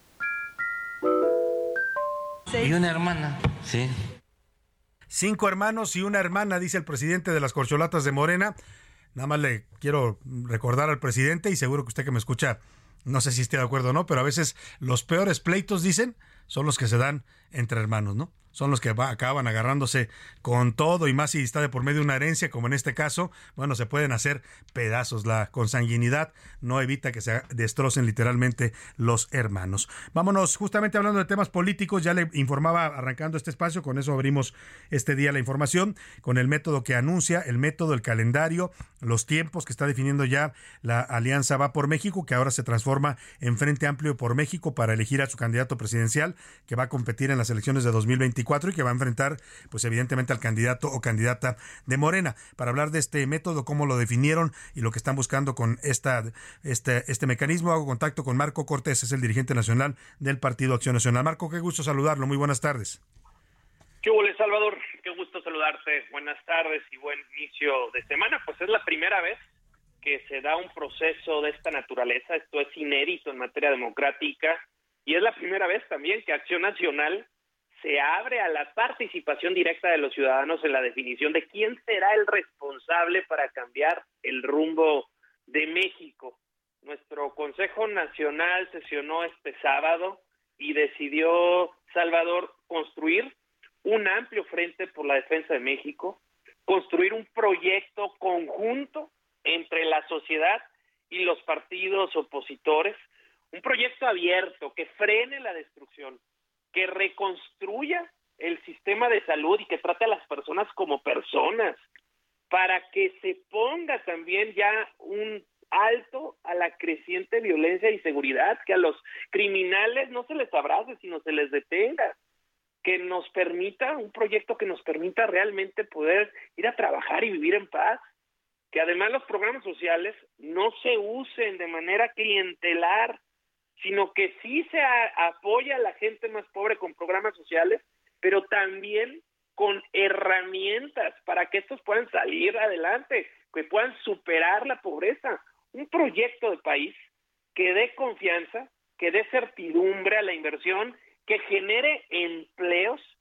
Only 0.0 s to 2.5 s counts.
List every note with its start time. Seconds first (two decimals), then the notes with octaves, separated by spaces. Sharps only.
0.20 F6 G#6 D7
0.59 F6 A#6 B6
1.02 D#4 F#4 B4 D5 D#6 E6
1.21 F4 A4 B4 E5
1.76 G6
1.96 D5 C6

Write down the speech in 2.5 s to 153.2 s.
y una hermana. Sí. Cinco hermanos y una hermana, dice el presidente de las corcholatas de Morena. Nada más le quiero recordar al presidente y seguro que usted que me escucha, no sé si esté de acuerdo o no, pero a veces los peores pleitos, dicen, son los que se dan entre hermanos, ¿no? Son los que acaban agarrándose con todo y más si está de por medio de una herencia, como en este caso, bueno, se pueden hacer pedazos. La consanguinidad no evita que se destrocen literalmente los hermanos. Vámonos justamente hablando de temas políticos, ya le informaba arrancando este espacio, con eso abrimos este día la información, con el método que anuncia, el método, el calendario, los tiempos que está definiendo ya la Alianza Va por México, que ahora se transforma en Frente Amplio por México para elegir a su candidato presidencial que va a competir en las elecciones de 2024 y que va a enfrentar, pues evidentemente al candidato o candidata de Morena. Para hablar de este método, cómo lo definieron y lo que están buscando con esta, este, este mecanismo, hago contacto con Marco Cortés, es el dirigente nacional del Partido Acción Nacional. Marco, qué gusto saludarlo. Muy buenas tardes. ¿Qué hubo, Salvador? Qué gusto saludarte. Buenas tardes y buen inicio de semana. Pues es la primera vez que se da un proceso de esta naturaleza. Esto es inédito en materia democrática y es la primera vez también que Acción Nacional se abre a la participación directa de los ciudadanos en la definición de quién será el responsable para cambiar el rumbo de México. Nuestro Consejo Nacional sesionó este sábado y decidió, Salvador, construir un amplio frente por la defensa de México, construir un proyecto conjunto entre la sociedad y los partidos opositores, un proyecto abierto que frene la destrucción, que reconstruya el sistema de salud y que trate a las personas como personas, para que se ponga también ya un alto a la creciente violencia y seguridad, que a los criminales no se les abrace, sino se les detenga, que nos permita, un proyecto que nos permita realmente poder ir a trabajar y vivir en paz, que además los programas sociales no se usen de manera clientelar, sino que sí se apoya a la gente más pobre con programas sociales, pero también con herramientas para que estos puedan salir adelante, que puedan superar la pobreza. Un proyecto de país que dé confianza, que dé certidumbre a la inversión, que genere empleos